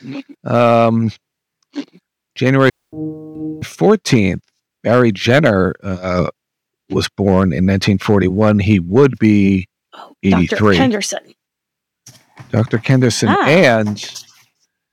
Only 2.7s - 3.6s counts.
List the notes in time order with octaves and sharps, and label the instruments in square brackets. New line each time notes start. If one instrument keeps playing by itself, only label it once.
[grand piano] D#3
D#3